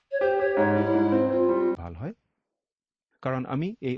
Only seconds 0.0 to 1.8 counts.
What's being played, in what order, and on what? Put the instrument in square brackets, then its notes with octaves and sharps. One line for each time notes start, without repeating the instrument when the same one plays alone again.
[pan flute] C#5
[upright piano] G4 [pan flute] C5
[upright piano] G4 [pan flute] C#5
[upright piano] G#2 [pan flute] C#5
[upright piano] G3 [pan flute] E4
[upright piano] G#2
C4
[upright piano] C4 [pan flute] F4
[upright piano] G3